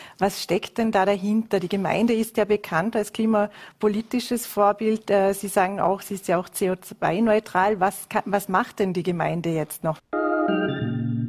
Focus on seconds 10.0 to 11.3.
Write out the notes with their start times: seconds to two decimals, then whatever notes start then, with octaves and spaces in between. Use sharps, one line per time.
10.13 D#4 F4 G#4 D#5 F5
10.48 F#3 G#3 D#4 G5 F6
10.68 C#3 A6
10.82 A#2 C#3